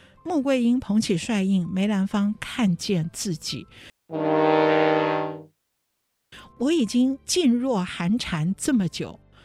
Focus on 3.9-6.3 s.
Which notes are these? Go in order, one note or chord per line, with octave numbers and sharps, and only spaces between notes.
G2 D#3